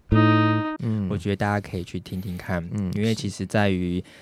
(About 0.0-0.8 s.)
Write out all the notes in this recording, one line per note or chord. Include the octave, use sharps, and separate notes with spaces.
A2 D#4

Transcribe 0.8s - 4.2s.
嗯，我觉得大家可以去听听看，嗯，因为其实在于。